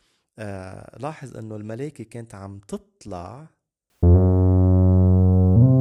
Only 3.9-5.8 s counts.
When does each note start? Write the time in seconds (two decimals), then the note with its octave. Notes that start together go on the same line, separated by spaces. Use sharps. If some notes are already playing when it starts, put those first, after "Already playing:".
4.03 F2
4.15 F#2
5.56 A#2
5.62 C3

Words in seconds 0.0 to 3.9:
آه لاحظ أنه الملائكة كانت عم تطلع